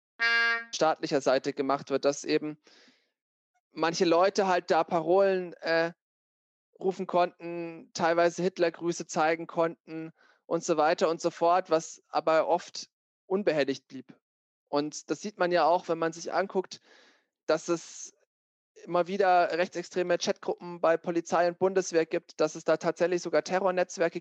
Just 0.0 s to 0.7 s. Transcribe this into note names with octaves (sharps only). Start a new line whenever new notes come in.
A#3